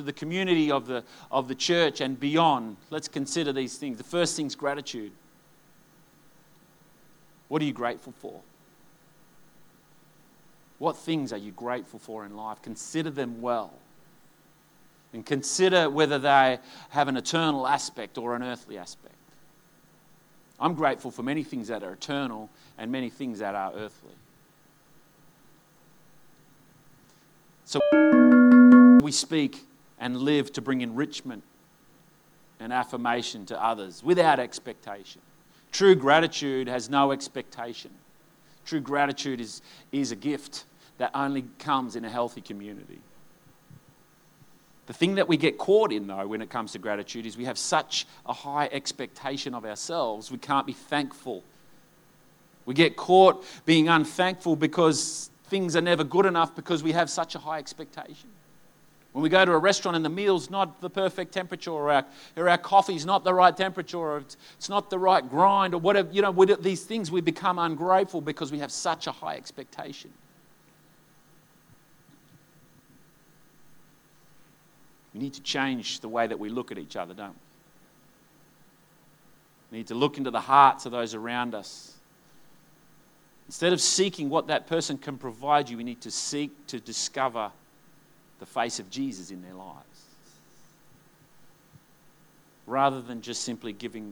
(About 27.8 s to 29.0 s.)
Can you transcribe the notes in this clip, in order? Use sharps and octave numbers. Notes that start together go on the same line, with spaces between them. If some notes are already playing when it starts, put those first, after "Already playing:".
Already playing: D5
D#4
B3
B3
B3
B3